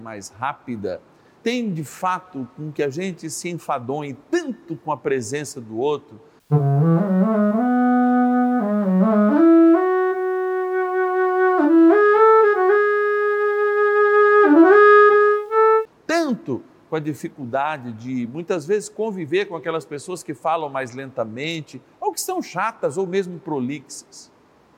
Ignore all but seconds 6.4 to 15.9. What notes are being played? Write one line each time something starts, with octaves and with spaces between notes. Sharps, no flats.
D3
C#3
D3
E3
G#3
F#3
A3
G#3
A3
B3
G#3
F#3
A3
G#3
D4
E4
F#4
F#4
D4
E4
G#4
A4
G#4
F#4
G#4
D4
E4
F#4
G#4
G#4
A4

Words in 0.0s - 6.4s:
mais rápida tem de fato com que a gente se enfadonhe tanto com a presença do outro,